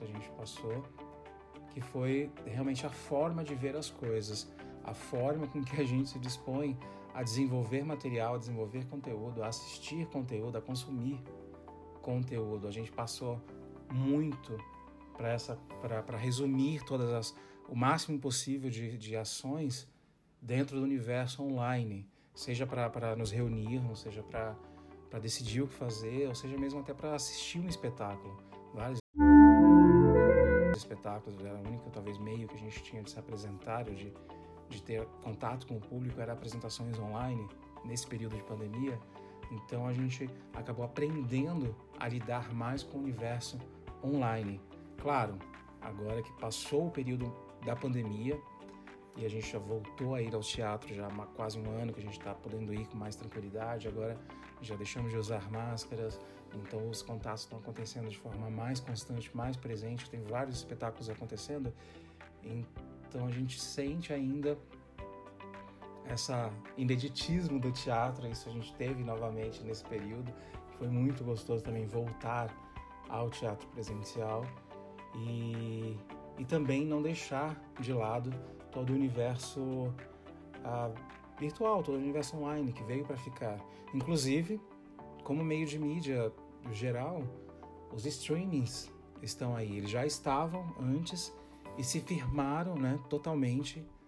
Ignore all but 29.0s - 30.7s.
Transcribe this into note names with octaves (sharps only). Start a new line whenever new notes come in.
D2 D4
D2
F3 E4
C3 F4
D2 A4
B4
D2
C5
F3 B4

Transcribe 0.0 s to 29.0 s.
a gente passou, que foi realmente a forma de ver as coisas, a forma com que a gente se dispõe a desenvolver material, a desenvolver conteúdo, a assistir conteúdo, a consumir conteúdo. A gente passou muito para essa para resumir todas as o máximo possível de, de ações dentro do universo online, seja para nos reunirmos, seja para decidir o que fazer, ou seja mesmo até para assistir um espetáculo. Vários